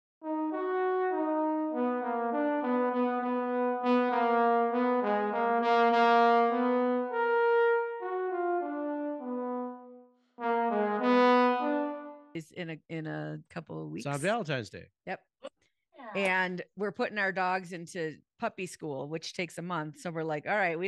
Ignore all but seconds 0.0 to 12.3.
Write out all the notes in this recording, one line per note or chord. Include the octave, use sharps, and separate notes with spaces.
D#4
F#4
D#4
B3
A#3
D4
B3
B3
B3
B3
A#3
B3
G#3
A#3
A#3
A#3
B3
A#4
F#4
F4
D4
B3
A#3
G#3
B3
D4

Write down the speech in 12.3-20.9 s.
is in a in a couple of weeks. It's on Valentine's Day. Yep. Yeah. And we're putting our dogs into puppy school, which takes a month. So we're like, all right, we